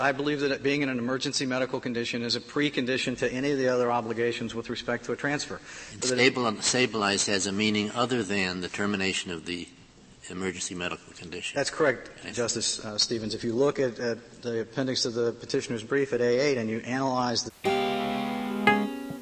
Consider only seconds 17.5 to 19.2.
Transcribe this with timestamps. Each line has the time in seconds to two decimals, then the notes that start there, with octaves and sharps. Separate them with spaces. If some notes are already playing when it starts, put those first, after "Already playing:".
17.65 G#3 B3 G4 F5
18.67 C#4 G#4